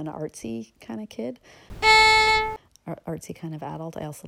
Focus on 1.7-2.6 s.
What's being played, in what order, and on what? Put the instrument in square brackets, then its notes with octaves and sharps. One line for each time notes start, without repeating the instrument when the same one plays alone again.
[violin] A4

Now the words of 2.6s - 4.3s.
artsy kind of adult. I also